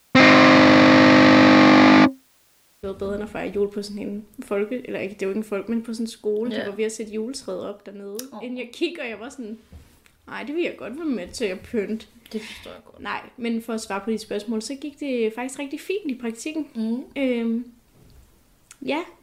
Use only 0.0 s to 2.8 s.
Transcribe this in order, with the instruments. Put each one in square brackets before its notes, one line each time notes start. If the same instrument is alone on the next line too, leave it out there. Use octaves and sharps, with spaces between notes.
[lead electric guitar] C4 D#4